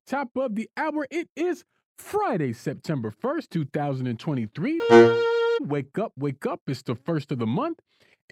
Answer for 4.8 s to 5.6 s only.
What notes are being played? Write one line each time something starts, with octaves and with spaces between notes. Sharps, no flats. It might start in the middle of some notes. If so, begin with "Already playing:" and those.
Already playing: A#4
A#2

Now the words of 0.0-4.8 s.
Top of the hour. It is Friday, September 1st, 2023.